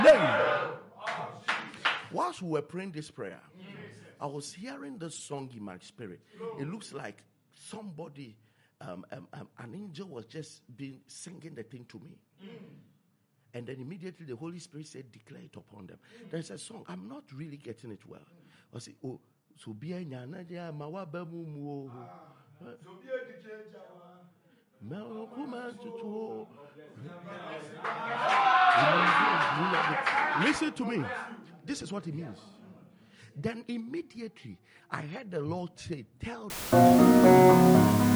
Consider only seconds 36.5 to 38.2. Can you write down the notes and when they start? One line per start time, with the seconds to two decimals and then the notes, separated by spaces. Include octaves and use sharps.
36.72 B2 F3
36.99 F#3 A#3 D#4
37.23 C#3 F#3
37.49 F3 B3 F#4
37.75 G#2
37.99 B3